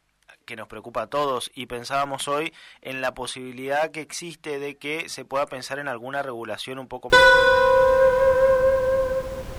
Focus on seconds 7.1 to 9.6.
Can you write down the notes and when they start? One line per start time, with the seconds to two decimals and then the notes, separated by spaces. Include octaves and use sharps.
7.13 B4 C5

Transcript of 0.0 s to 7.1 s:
que nos preocupa a todos y pensábamos hoy en la posibilidad que existe de que se pueda pensar en alguna regulación un poco